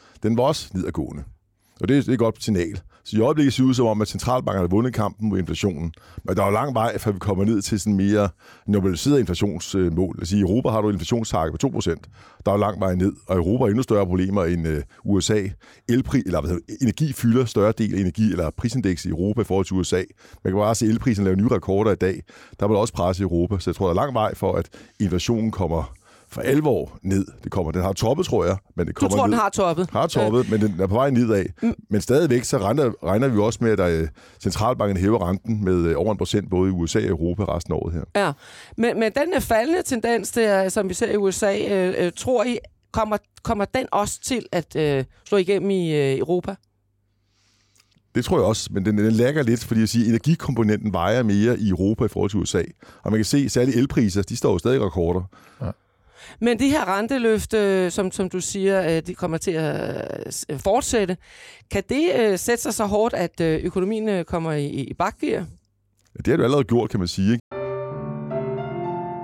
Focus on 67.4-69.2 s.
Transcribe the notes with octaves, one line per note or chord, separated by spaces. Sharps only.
C3 D5
D2
C3 E5
F5
F3
A5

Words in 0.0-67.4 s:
Den var også nedadgående. Og det, det er et godt signal. Så i øjeblikket ser det ud som om, at centralbankerne har vundet kampen mod inflationen. Men der er jo lang vej, før vi kommer ned til sådan mere normaliseret inflationsmål. Altså, I Europa har du en inflationstakke på 2%. Der er jo lang vej ned, og Europa har endnu større problemer end øh, USA. Elpri, eller hvad hedder, energi fylder større del af energi, eller prisindeks i Europa i forhold til USA. Man kan bare se, at elprisen laver nye rekorder i dag. Der vil også pres i Europa, så jeg tror, der er lang vej for, at inflationen kommer for alvor ned. Det kommer, den har toppet, tror jeg. Men det kommer du tror, ned. den har toppet? Har toppet, øh. men den er på vej nedad. Mm. Men stadigvæk, så regner, regner vi også med, at uh, centralbanken hæver renten med uh, over en procent, både i USA og Europa resten af året her. Ja, men, men den faldende tendens, der, som vi ser i USA, øh, øh, tror I, kommer, kommer den også til at øh, slå igennem i øh, Europa? Det tror jeg også, men den, den lægger lidt, fordi jeg siger, energikomponenten vejer mere i Europa i forhold til USA. Og man kan se, særligt elpriser, de står jo stadig rekorder. Ja. Men det her renteløfte, som, som du siger, øh, de kommer til at øh, fortsætte, kan det øh, sætte sig så hårdt, at økonomien kommer i, i bakgear? Det har du allerede gjort, kan man sige.